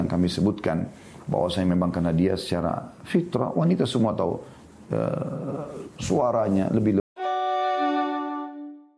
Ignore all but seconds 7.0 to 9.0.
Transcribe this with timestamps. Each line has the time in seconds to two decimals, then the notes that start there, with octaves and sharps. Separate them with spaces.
7.18 F#4 D5
7.76 D4